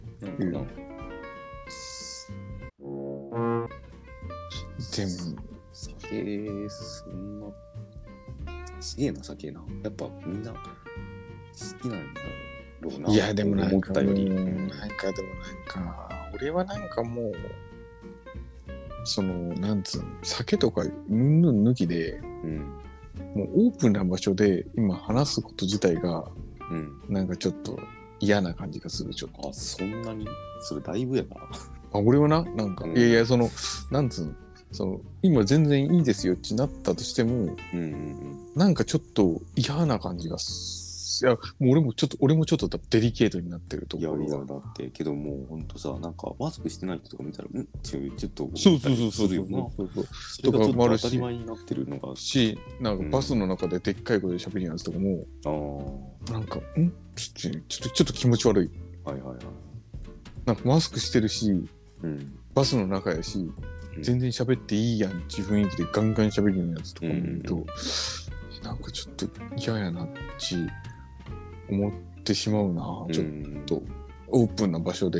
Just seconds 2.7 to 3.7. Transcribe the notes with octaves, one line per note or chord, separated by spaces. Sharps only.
C#2
A#2